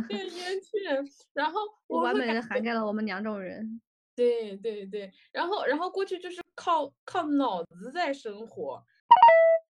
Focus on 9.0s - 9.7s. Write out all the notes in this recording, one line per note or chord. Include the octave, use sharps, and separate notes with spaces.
A#5
F#5
A#5
E5